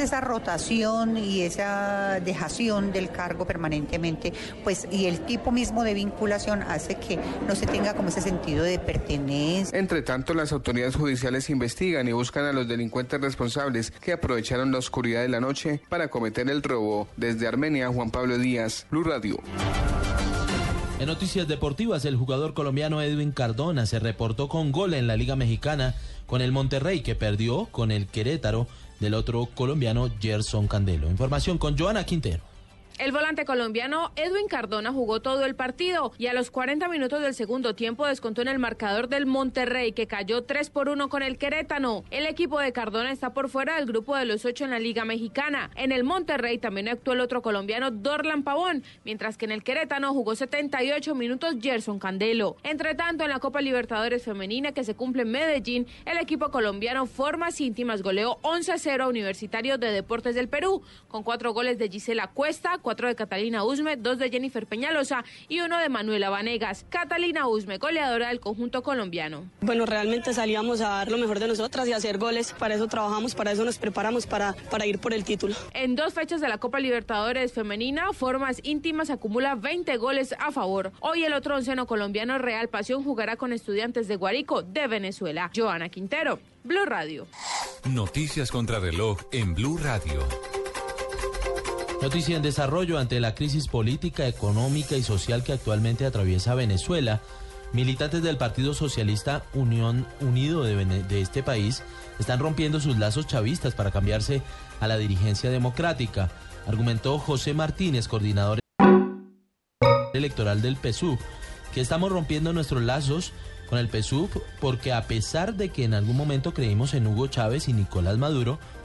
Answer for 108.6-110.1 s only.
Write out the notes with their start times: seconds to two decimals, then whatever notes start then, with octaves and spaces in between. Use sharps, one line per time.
108.80 G3 B3 C#4 F#4
109.82 B2 C#5 A#5 D#6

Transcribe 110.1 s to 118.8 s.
electoral del PSUV, que estamos rompiendo nuestros lazos con el PSUV porque a pesar de que en algún momento creímos en Hugo Chávez y Nicolás Maduro,